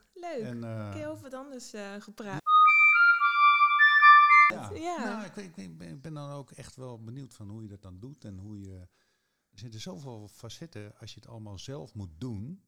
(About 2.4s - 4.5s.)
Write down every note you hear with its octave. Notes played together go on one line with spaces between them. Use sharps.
D#6
D7
F6
D6
A6
D6
C7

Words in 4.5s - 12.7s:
Ja. ja. Nou, ik, ik, ik, ben, ik, ben, dan ook echt wel benieuwd van hoe je dat dan doet. En hoe je... Er zitten zoveel facetten als je het allemaal zelf moet doen.